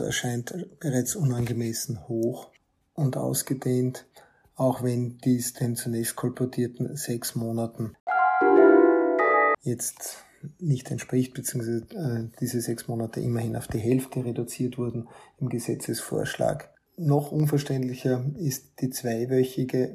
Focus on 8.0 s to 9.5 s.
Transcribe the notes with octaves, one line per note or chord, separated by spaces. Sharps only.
F5 F#5 G#5 F6
C6
D4 F4 G4 A#4
E4 F#4 B4 E5 F5
A4 D5 G#5 D#6 A#6 B6